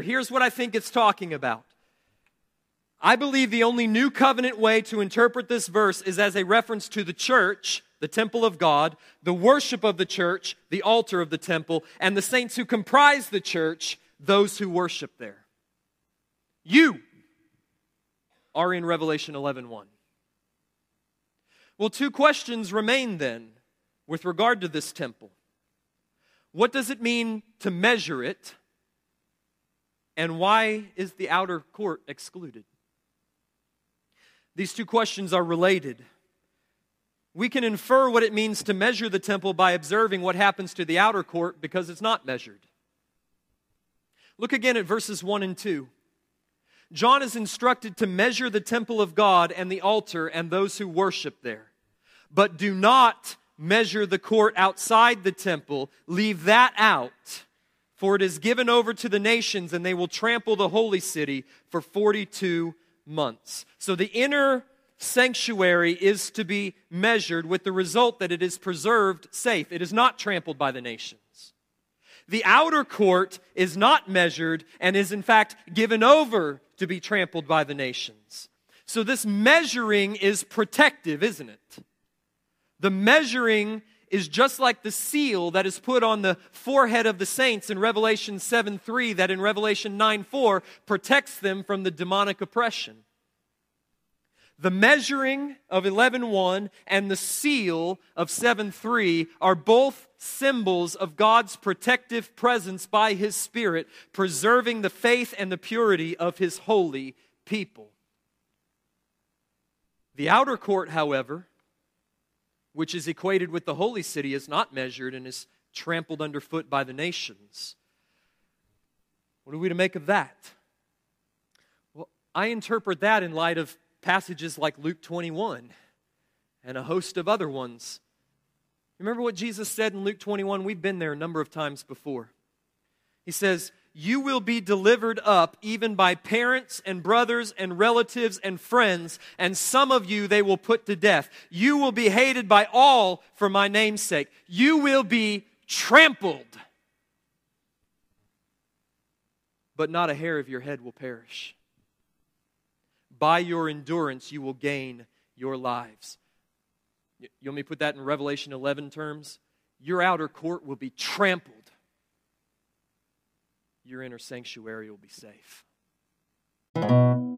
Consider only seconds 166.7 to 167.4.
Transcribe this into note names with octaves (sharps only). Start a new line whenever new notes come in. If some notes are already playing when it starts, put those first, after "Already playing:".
E3
G#2
B2